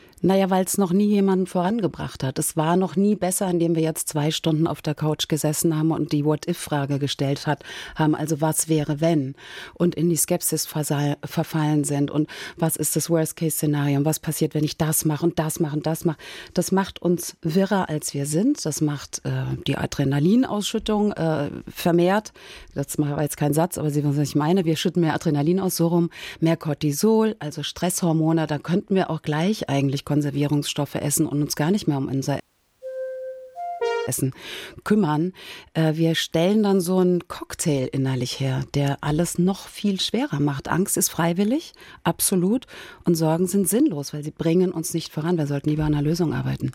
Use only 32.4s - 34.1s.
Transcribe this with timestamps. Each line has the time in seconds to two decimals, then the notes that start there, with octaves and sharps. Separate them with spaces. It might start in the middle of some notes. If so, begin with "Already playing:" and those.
32.83 C5
33.56 F5
33.81 G#4 A#4